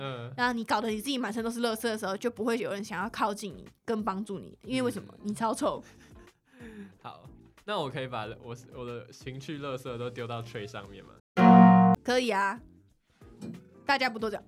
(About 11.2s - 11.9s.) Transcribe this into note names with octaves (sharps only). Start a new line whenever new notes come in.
A#2 F#3 F4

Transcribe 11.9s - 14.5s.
可以啊，大家不都这样？